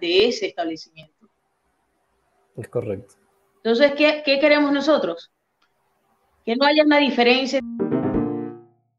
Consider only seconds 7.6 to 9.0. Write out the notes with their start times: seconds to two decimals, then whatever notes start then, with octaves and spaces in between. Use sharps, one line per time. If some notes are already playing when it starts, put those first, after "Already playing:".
Already playing: A#3
7.79 D#3 G3
7.91 C3 D#3
8.03 G#2 C3
8.14 A#2 D3 A#3